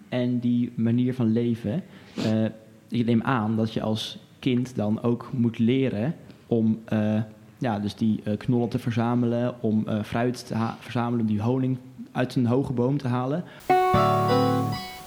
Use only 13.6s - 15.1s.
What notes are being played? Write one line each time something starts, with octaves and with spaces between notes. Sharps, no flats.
F#4
A2 D3 F#3 D5 E5 F5
C4 B4 B5
B5 C#6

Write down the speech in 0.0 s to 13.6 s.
En die manier van leven, uh, ik neem aan dat je als kind dan ook moet leren om uh, ja, dus die uh, knollen te verzamelen, om uh, fruit te verzamelen, die honing uit een hoge boom te halen.